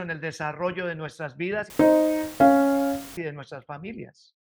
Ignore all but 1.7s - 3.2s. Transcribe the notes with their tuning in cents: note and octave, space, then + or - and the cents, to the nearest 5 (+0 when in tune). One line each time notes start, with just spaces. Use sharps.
D#4 +0 C5 +0
C#4 +0 F5 +0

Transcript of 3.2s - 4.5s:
y de nuestras familias.